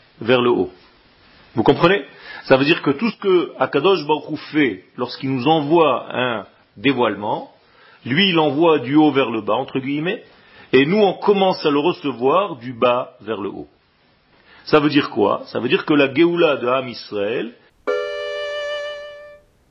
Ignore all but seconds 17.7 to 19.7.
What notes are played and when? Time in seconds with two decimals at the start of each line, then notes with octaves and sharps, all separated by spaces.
17.87 G#4 B4 D5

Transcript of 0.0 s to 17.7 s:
vers le haut. Vous comprenez? Ça veut dire que tout ce que Akadosh Baruch fait lorsqu'il nous envoie un dévoilement, lui il envoie du haut vers le bas, entre guillemets, et nous on commence à le recevoir du bas vers le haut. Ça veut dire quoi? Ça veut dire que la Géoula de Ham Israël,